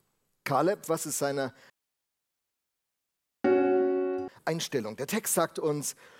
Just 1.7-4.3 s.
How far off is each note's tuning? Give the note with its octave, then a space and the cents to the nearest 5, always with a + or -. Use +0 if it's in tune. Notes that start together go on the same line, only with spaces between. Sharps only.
C#4 +0 F#4 +0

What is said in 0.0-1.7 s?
Kaleb, was ist seine